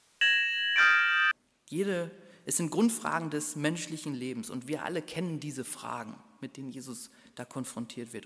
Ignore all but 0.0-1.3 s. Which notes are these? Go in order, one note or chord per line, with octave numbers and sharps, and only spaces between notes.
G#6 A#6 E7 F#7
D#6 F6 G6 A6 D7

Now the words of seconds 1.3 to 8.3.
Jede, es sind Grundfragen des menschlichen Lebens und wir alle kennen diese Fragen, mit denen Jesus da konfrontiert wird.